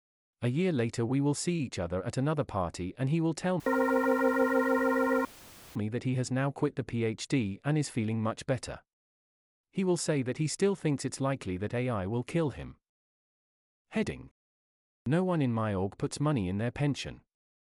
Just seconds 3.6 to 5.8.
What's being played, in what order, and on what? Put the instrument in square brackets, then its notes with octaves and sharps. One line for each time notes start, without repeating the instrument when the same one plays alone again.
[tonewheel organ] C4 A#4